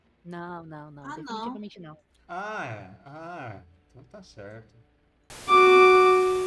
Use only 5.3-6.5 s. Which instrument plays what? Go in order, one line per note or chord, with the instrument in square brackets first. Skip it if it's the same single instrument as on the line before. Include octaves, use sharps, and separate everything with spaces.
[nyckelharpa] F#4 D6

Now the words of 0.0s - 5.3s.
Não, não, não. Ah, não. definitivamente não. Ah, é. Ah, então tá certo.